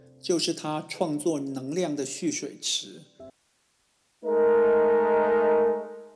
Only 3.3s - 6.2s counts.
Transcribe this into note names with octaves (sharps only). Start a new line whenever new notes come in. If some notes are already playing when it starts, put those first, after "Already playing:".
G#3 A3 D#4 A#4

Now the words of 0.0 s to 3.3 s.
就是他创作能量的蓄水池。